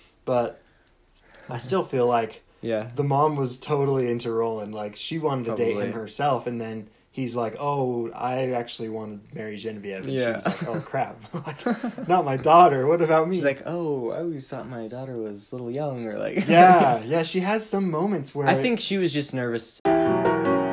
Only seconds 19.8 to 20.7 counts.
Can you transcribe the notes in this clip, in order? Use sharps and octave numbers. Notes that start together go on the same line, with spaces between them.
E2 E4 G4
B2 F#3
E2 F#4 A#4
B2 F#3 C#4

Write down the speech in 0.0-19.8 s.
but I still feel like yeah, the mom was totally into Roland. Like she wanted to date him herself, and then he's like, "Oh, I actually want to marry Genevieve," and she Yeah. was like, "Oh crap, like, not my daughter. What about me?" she's like, oh, I always thought my daughter was a little young, or like, "Yeah, yeah." She has some moments where I think she was just nervous